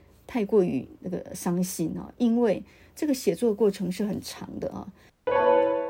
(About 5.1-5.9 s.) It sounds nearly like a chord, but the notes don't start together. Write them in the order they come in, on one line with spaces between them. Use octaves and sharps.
B4 C#5 A5 E4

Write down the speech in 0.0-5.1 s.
太过于那个伤心啊，因为这个写作过程是很长的啊。